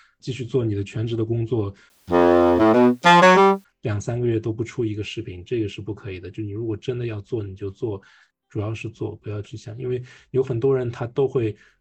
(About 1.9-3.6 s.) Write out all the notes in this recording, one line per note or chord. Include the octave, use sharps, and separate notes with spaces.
F2
A2
B2
F3
F#3
G3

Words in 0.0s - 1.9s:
继续做你的全职的工作。